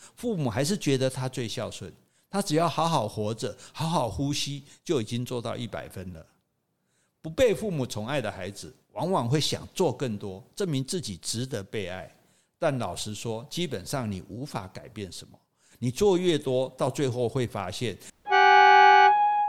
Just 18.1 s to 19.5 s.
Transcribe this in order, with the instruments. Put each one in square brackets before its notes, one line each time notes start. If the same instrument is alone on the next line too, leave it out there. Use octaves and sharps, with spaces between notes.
[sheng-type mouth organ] G4 F#5 [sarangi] G#5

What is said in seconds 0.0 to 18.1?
父母还是觉得他最孝顺。他只要好好活着，好好呼吸，就已经做到一百分了。不被父母宠爱的孩子，往往会想做更多，证明自己值得被爱。但老实说，基本上你无法改变什么。你做越多，到最后会发现